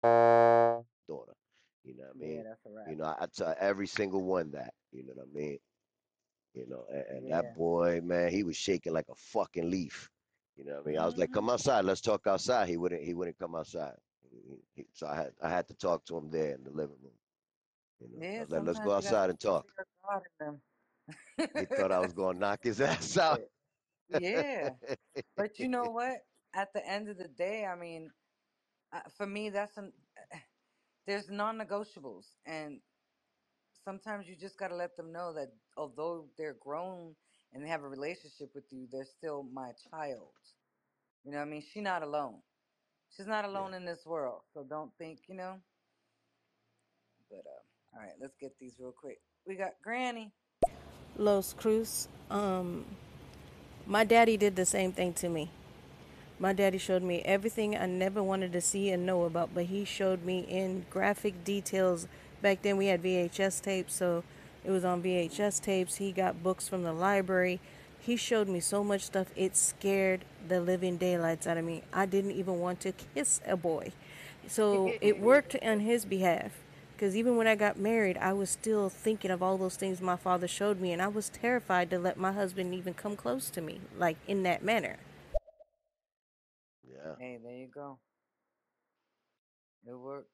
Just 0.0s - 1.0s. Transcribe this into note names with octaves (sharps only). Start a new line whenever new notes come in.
A#2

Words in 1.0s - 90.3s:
daughter. You know what I Yeah, mean? that's a You know, I tell every single one that. You know what I mean? You know, and, and that Yeah. boy, man, he was shaking like a fucking leaf. You know what I mean? I was like, Mm-hmm. "Come outside, let's talk outside." He wouldn't. He wouldn't come outside. So I had I had to talk to him there in the living room. You know, Yeah, was "Let's go sometimes you got to outside and talk." fear of God in He thought I was going to knock his ass out. Yeah, but you know what? At the end of the day, I mean, uh, for me, that's an there's non-negotiables, and sometimes you just got to let them know that although they're grown and they have a relationship with you, they're still my child. You know, what I mean, she's not alone. She's not yeah. alone in this world. So don't think, you know. But uh, all right, let's get these real quick. We got Granny. Los Cruz. Um, my daddy did the same thing to me. My daddy showed me everything I never wanted to see and know about, but he showed me in graphic details. Back then we had VHS tapes, so it was on VHS tapes. He got books from the library. He showed me so much stuff, it scared the living daylights out of me. I didn't even want to kiss a boy. So it worked on his behalf. Because even when I got married, I was still thinking of all those things my father showed me, and I was terrified to let my husband even come close to me, like in that manner. Yeah. hey, there you go. It worked.